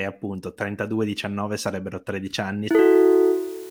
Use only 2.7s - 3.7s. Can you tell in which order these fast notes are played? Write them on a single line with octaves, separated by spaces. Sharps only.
E4 A4 F#4